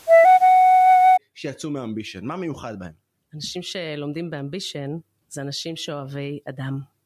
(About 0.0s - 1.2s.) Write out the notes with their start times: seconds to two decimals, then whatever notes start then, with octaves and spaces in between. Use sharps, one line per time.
0.09 E5
0.25 F#5
0.41 F#5